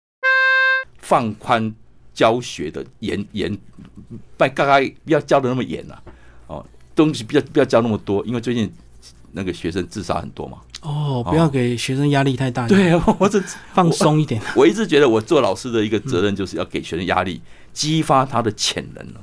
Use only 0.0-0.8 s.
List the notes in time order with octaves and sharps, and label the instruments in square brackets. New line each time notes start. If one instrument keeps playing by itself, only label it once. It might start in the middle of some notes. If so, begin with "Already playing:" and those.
[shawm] C5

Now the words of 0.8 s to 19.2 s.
放宽教学的严严，拜刚刚不要教的那么严呐、哦，东西不要不要教那么多，因为最近那个学生自杀很多嘛。哦，不要给学生压力太大，，对，我只放松一点， 我一直觉得我做老师的一个责任就是要给学生压力，激发他的潜能了。